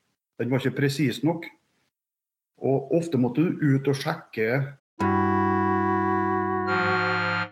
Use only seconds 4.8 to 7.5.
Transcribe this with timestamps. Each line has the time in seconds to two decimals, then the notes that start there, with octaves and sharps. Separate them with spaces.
5.00 G2 E4 F#4
6.66 G#2 F3 F6